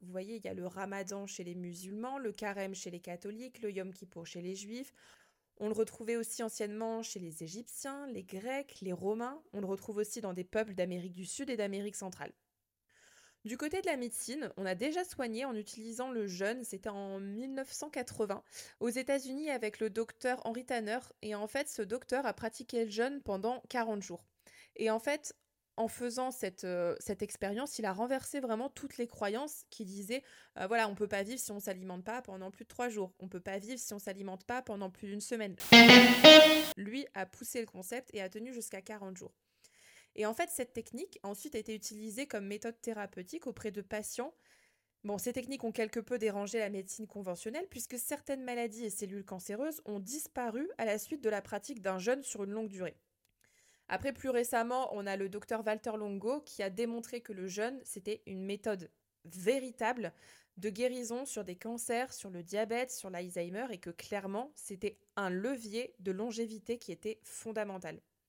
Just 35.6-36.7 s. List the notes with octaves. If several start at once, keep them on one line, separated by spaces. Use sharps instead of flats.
A#3
B3
D#4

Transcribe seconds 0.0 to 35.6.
Vous voyez, il y a le ramadan chez les musulmans, le carême chez les catholiques, le yom kippour chez les juifs. On le retrouvait aussi anciennement chez les Égyptiens, les Grecs, les Romains. On le retrouve aussi dans des peuples d'Amérique du Sud et d'Amérique centrale. Du côté de la médecine, on a déjà soigné en utilisant le jeûne, c'était en 1980, aux États-Unis avec le docteur Henry Tanner, et en fait ce docteur a pratiqué le jeûne pendant 40 jours. Et en fait, en faisant cette, euh, cette expérience, il a renversé vraiment toutes les croyances qui disaient euh, voilà, on peut pas vivre si on s'alimente pas pendant plus de trois jours, on peut pas vivre si on s'alimente pas pendant plus d'une semaine.